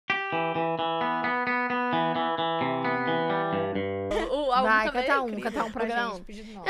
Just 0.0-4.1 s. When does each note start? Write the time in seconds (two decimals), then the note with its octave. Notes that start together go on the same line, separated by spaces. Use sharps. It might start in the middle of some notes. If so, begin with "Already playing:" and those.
0.10 G4
0.32 E3
0.55 E3
0.79 E3
1.01 B3
1.24 B3
1.47 B3
1.70 B3
1.93 E3
2.16 E3
2.38 E3
2.61 C3
2.85 B3
3.08 E3
3.30 G3
3.53 G2
3.75 G2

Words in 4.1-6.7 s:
O, o, a um Vai, também, canta um, incrível. canta um pra Vou cantar gente. um. Pedido nosso.